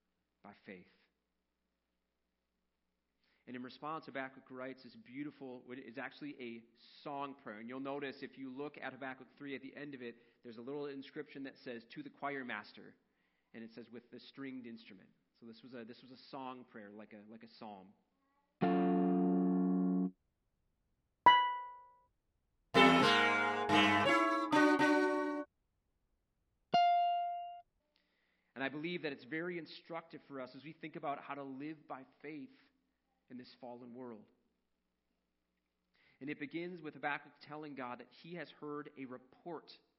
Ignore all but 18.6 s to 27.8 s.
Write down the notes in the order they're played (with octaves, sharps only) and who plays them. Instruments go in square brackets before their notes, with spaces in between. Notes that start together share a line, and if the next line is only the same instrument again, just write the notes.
[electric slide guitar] F#3 C#4 F4 A4 F5
[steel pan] B5
[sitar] E2 G3 A4
G#2 G#3 A#3
G2 A3
E4 C#5
D4 F#4
D4 F#4
[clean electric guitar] F5